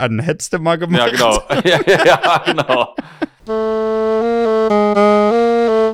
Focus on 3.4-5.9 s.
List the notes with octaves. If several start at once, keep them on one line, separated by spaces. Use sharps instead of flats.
A3
A#3
A3
G#3
G#3
A#3
A3